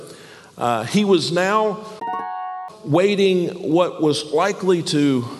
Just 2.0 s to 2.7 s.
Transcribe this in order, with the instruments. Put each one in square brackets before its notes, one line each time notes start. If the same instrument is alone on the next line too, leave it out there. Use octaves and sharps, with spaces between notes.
[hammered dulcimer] A#5
F#5
C#6
G#5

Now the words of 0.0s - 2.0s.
Uh, he was now